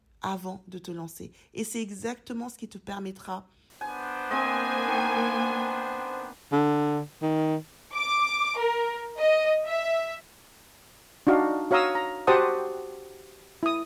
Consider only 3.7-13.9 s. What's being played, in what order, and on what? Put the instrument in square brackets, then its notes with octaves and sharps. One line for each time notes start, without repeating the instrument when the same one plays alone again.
[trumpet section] B3 D4 C5 [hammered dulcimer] G#5
[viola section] A#3 G#5 [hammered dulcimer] C4 D#5
[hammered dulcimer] D#3
[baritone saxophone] D3
D#3
[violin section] D6
A#4
D#5
E5
[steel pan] D4 D#4 F#4 F5
F#4 C#5 F5 A#5 D#6 E6
A#5
F#4 G4 C5 F#5 A5 D#6
E4 D#6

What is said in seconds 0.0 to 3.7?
avant de te lancer. Et c'est exactement ce qui te permettra